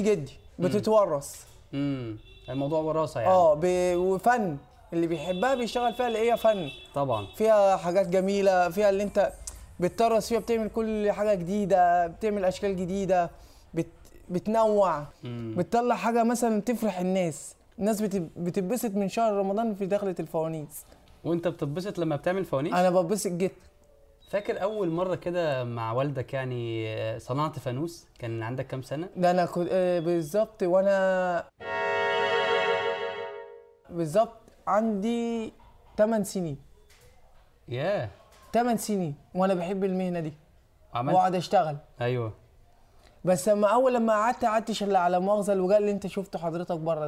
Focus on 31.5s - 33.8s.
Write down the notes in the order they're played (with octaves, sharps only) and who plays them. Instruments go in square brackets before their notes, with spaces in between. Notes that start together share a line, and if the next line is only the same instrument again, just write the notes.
[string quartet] G#4 A#4 C#5 E5 F#5